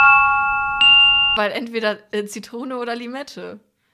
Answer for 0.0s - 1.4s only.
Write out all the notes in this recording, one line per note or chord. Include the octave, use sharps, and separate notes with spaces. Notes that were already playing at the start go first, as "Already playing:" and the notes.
Already playing: G#5 C#6 F6 E7
F7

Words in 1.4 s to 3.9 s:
weil entweder äh, Zitrone oder Limette.